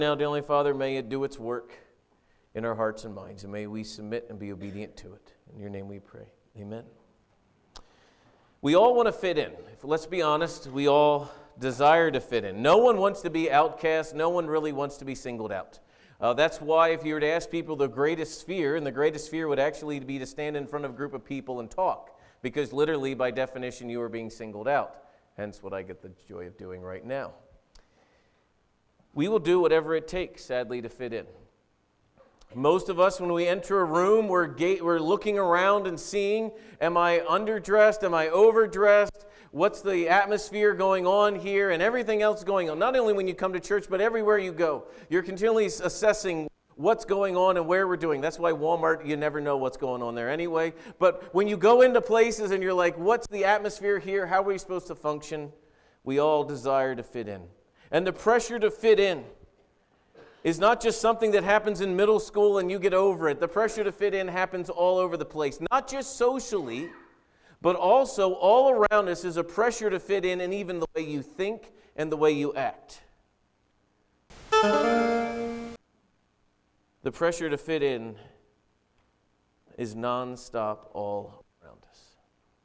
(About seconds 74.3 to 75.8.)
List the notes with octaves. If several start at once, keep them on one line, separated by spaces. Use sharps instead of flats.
A4
G#3
D4
A#3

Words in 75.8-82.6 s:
The pressure to fit in is nonstop all around us.